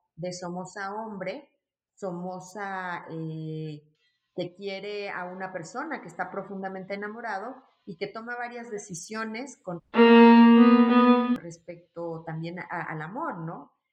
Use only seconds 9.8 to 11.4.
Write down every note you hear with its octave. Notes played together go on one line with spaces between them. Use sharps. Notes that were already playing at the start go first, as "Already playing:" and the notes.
A#3
B3
B3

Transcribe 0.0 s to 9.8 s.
de Somoza hombre, Somoza eh, que quiere a una persona que está profundamente enamorado y que toma varias decisiones con